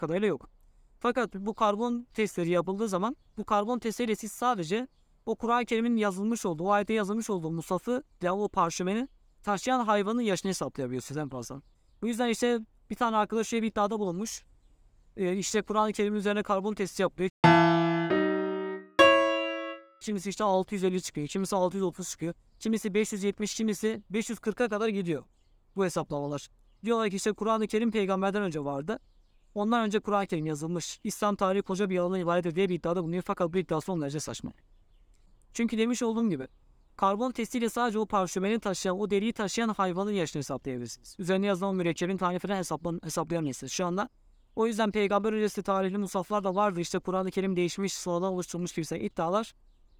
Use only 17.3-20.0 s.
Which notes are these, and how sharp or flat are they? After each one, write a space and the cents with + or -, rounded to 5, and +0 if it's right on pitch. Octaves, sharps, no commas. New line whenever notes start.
E3 +25 F5 +0 A5 +0
G3 -45 D#4 +0
E4 -5 C#5 -15